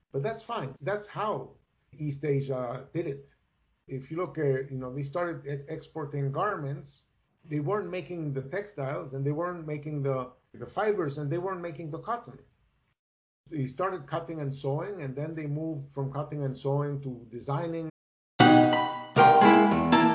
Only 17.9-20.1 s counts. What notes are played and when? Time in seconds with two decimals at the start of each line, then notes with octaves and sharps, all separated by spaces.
18.40 B2 D#4 G4 F#5
18.73 B5
19.16 C2 A#4 G5 C6
19.41 G#3 A#3 E4
19.71 E2
19.92 A#3 E4 A5